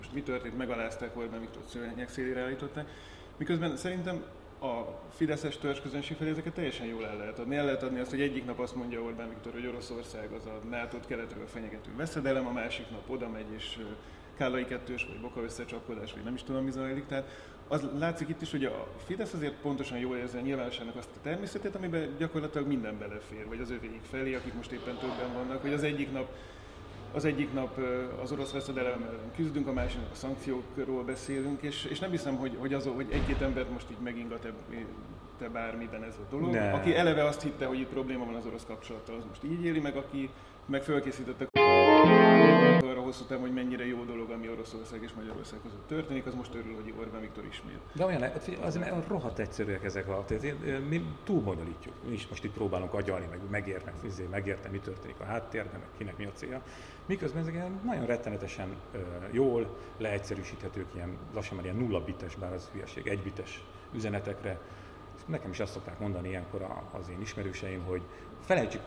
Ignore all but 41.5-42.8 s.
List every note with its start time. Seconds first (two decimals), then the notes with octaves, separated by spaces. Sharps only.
41.56 F#2 F4 G#4
41.84 D#4 A4 A#4
42.05 F3 G#3 A3 C4
42.36 D3 A#3 E4
42.56 D3 B3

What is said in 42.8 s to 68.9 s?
arra hosszú távon, hogy mennyire jó dolog, ami Oroszország és Magyarország között történik, az most örül, hogy Orbán Viktor ismét. De olyan, az, az rohadt egyszerűek ezek a, tehát mi túlbonyolítjuk. Mi is most itt próbálunk agyalni, meg megérteni, izé, megérteni, mi történik a háttérben, meg kinek mi a célja. Miközben ezek ilyen nagyon rettenetesen jól leegyszerűsíthetők, ilyen lassan már ilyen nulla bites, bár az hülyeség, egy bites üzenetekre. Nekem is azt szokták mondani ilyenkor az én ismerőseim, hogy felejtsük